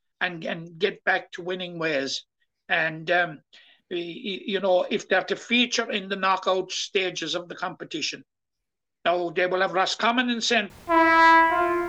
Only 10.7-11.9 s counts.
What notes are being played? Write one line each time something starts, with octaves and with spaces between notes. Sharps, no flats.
E4
F4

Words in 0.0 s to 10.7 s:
and, and get back to winning ways. And, um, you know, if they're to feature in the knockout stages of the competition. Now, they will have Roscommon in St.